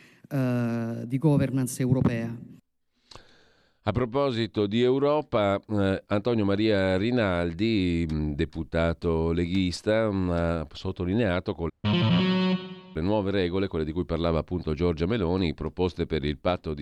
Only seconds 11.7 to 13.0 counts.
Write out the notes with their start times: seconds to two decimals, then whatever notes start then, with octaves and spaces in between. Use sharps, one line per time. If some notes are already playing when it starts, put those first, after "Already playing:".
11.85 G#2
11.93 F3
12.02 A2
12.10 F2
12.19 F#3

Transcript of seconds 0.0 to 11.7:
eh, di governance europea. A proposito di Europa, eh, Antonio Maria Rinaldi, mm, deputato leghista, mm, ha sottolineato con